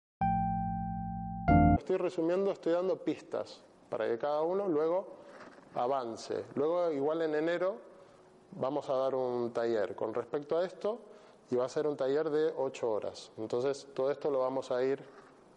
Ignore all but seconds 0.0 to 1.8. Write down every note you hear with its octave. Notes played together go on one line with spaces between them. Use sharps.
A1 A2 F3 A3 G5
G1 F2 E3 A3 D4 F5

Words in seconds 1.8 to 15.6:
estoy resumiendo, estoy dando pistas para que cada uno luego avance. Luego, igual en enero, vamos a dar un taller con respecto a esto y va a ser un taller de ocho horas. Entonces, todo esto lo vamos a ir